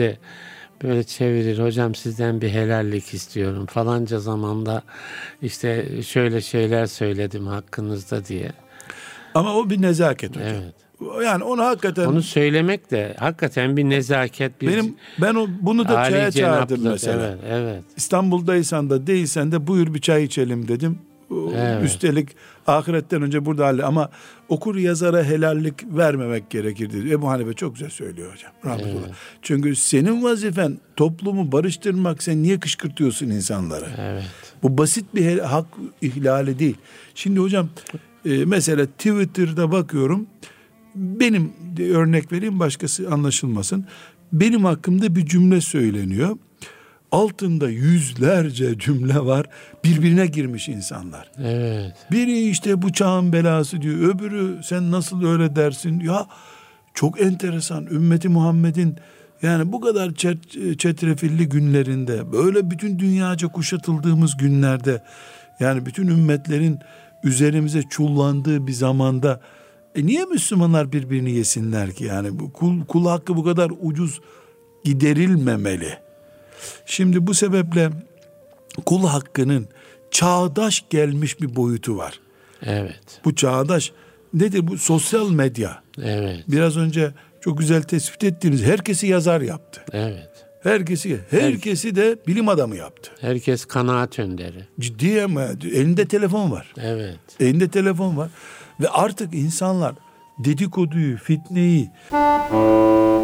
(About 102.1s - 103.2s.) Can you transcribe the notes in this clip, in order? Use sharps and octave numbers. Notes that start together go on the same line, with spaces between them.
D4
A2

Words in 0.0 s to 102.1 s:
de böyle çevirir. Hocam sizden bir helallik istiyorum. Falanca zamanda işte şöyle şeyler söyledim hakkınızda diye. Ama o bir nezaket hocam. Evet. Yani onu hakikaten Onu söylemek de hakikaten bir nezaket. Bir benim ben o bunu da çaya çağırdım mesela. Evet, evet. İstanbul'daysan da değilsen de buyur bir çay içelim dedim. Evet. Üstelik ahiretten önce burada halle ama okur yazara helallik vermemek gerekir dedi. Ebu Hanife çok güzel söylüyor hocam. Rahmetullah. Çünkü senin vazifen toplumu barıştırmak sen niye kışkırtıyorsun insanları? Evet. Bu basit bir hak ihlali değil. Şimdi hocam e, mesela Twitter'da bakıyorum. Benim de örnek vereyim başkası anlaşılmasın. Benim hakkımda bir cümle söyleniyor. Altında yüzlerce cümle var. Birbirine girmiş insanlar. Evet. Biri işte bu çağın belası diyor. Öbürü sen nasıl öyle dersin? Ya çok enteresan. Ümmeti Muhammed'in yani bu kadar çet- çetrefilli günlerinde böyle bütün dünyaca kuşatıldığımız günlerde yani bütün ümmetlerin üzerimize çullandığı bir zamanda e niye Müslümanlar birbirini yesinler ki yani bu kul, kul hakkı bu kadar ucuz giderilmemeli. Şimdi bu sebeple kul hakkının çağdaş gelmiş bir boyutu var. Evet. Bu çağdaş nedir bu sosyal medya? Evet. Biraz önce çok güzel tespit ettiğiniz herkesi yazar yaptı. Evet. Herkesi herkesi de bilim adamı yaptı. Herkes kanaat önderi. Ciddi ama elinde telefon var. Evet. Elinde telefon var ve artık insanlar dedikoduyu, fitneyi